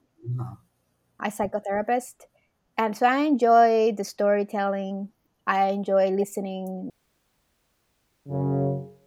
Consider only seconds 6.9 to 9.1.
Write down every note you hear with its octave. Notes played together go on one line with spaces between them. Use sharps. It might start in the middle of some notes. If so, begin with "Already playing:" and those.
F#2 C#3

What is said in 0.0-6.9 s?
Uh-huh. I psychotherapist, and so I enjoy the storytelling. I enjoy listening.